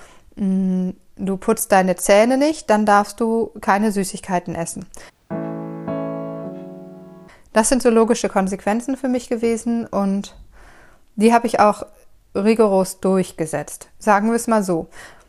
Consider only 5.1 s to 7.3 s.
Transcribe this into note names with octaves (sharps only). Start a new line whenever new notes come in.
E3 A3 C#4 E4
E3 A3 C#4 E4
F#3 C#4 E4